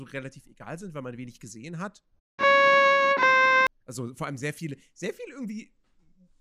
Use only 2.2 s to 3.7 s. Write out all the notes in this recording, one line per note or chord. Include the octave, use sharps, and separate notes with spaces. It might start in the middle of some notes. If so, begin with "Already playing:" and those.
C#5
C5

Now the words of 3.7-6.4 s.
Also vor allem sehr viele, sehr viel irgendwie